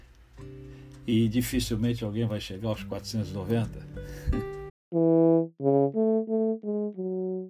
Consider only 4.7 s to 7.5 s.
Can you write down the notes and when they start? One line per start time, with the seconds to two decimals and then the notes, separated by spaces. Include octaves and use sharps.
4.94 E3
5.61 C#3
5.95 A3
6.28 A3
6.64 G#3
6.97 F#3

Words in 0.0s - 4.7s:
E dificilmente alguém vai chegar aos 490.